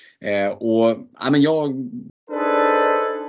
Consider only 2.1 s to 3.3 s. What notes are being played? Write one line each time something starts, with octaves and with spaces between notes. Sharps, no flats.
D4 D#4 G#4 A4 B4 C5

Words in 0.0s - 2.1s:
Eh, och, ja, men jag